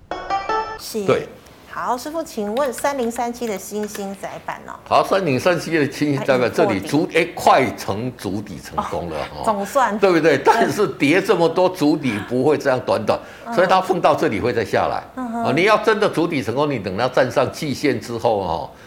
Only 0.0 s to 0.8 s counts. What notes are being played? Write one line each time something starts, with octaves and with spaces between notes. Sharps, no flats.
F#4
G4
A4